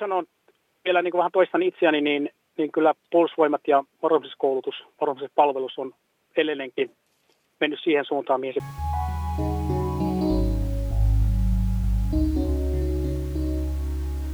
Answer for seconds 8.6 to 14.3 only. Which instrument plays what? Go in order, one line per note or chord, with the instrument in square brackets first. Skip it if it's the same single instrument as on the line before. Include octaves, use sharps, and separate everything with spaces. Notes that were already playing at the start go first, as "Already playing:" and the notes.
Already playing: [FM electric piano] C#3 G#5 C#6
D#2
F#5 B5
F#3
C#3 D#4 G#4
C#3 C#4 F#4
F#3 D#4
D#4
G#1 C#4
G#1
G#1
G#1
G#1
G#1
C#2 D#4
C#4 F#4
C#2
C#3
D#4
C#3 C#4
C#2 D#4